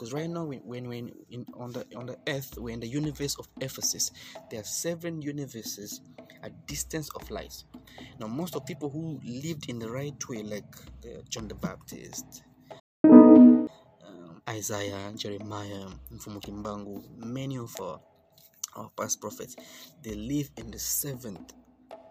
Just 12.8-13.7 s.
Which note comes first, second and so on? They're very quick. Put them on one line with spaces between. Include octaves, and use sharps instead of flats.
D#4 D4 A4 B3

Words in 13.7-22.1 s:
um, isaiah jeremiah mfumukimbangu many of our, our past prophets they live in the seventh